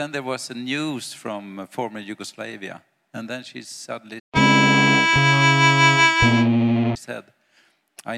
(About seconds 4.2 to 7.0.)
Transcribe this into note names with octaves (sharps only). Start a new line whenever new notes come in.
C#3 G#3 C4 E4
C#3
A#2 A#3 B3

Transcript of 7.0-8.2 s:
said, "I